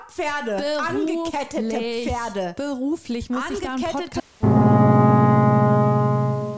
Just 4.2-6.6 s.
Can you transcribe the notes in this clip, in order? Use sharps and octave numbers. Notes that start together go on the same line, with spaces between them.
A2 C3 F#3 G#3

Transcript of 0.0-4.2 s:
Pferde? Angekettete Beruflich- Pferde. Beruflich muss ich da einen Angekettete